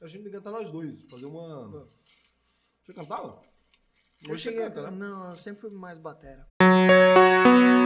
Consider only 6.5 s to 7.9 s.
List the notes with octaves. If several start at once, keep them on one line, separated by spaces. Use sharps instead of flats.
F#3
C#5
F#4
B3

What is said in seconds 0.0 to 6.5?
A gente tem que cantar nós dois, fazer uma. Você cantava? Eu Hoje cheguei você canta, né? Não, eu sempre fui mais batera.